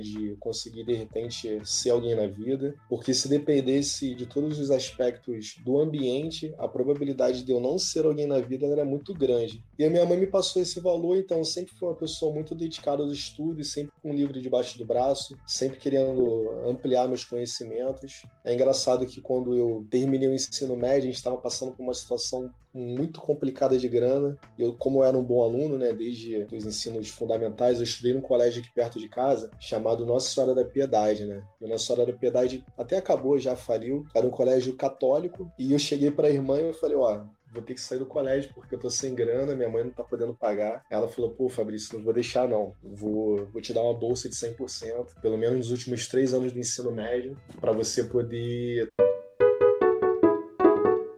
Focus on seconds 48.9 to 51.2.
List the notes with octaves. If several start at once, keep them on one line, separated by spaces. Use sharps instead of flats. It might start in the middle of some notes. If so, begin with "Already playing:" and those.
B4 D5
G#4 B4
G#4 B4
F#4 A4
F#4 A4
E4 G#4
F#4
E4 G#4
G#4
F#4 A4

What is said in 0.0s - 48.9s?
de conseguir de repente ser alguém na vida, porque se dependesse de todos os aspectos do ambiente, a probabilidade probabilidade de eu não ser alguém na vida era muito grande. E a minha mãe me passou esse valor, então sempre fui uma pessoa muito dedicada aos estudos, sempre com um livro debaixo do braço, sempre querendo ampliar meus conhecimentos. É engraçado que quando eu terminei o ensino médio, a gente estava passando por uma situação muito complicada de grana. Eu, como eu era um bom aluno, né, desde os ensinos fundamentais, eu estudei num colégio aqui perto de casa, chamado Nossa Senhora da Piedade, né? E Nossa Senhora da Piedade até acabou, já faliu. Era um colégio católico. E eu cheguei para a irmã e eu falei, ó, vou ter que sair do colégio porque eu tô sem grana, minha mãe não tá podendo pagar. Ela falou, pô, Fabrício, não vou deixar não. Vou, vou te dar uma bolsa de 100%, pelo menos nos últimos três anos do ensino médio, para você poder